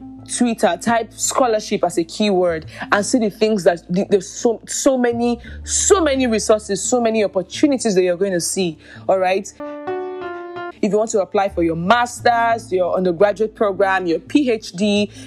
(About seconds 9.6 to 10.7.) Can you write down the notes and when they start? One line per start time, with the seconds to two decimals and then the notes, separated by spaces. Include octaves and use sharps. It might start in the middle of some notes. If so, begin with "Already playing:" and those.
Already playing: D4
9.87 F#4
10.21 F4
10.56 F4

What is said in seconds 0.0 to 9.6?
Twitter, type scholarship as a keyword and see the things that there's so so many so many resources, so many opportunities that you're going to see. All right.